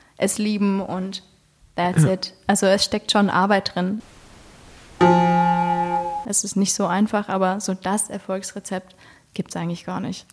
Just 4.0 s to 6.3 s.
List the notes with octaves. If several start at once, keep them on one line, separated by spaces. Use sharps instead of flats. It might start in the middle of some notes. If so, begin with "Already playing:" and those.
F3 G#5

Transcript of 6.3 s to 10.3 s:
Es ist nicht so einfach, aber so das Erfolgsrezept gibt es eigentlich gar nicht.